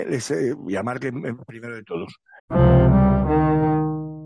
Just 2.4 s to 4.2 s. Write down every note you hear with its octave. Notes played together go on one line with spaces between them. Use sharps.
C#2 C3 F3
G3
D#3